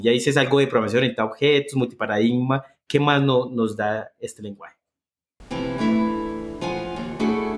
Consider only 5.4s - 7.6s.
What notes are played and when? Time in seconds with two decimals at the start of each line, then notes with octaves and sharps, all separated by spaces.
5.51 C3 E3 F3 C4
5.78 E3 A3 D4 E4
6.61 F3 F4 F#5 G#5
6.96 D#2
7.19 A3 D4 E4 F#4 G#4 A4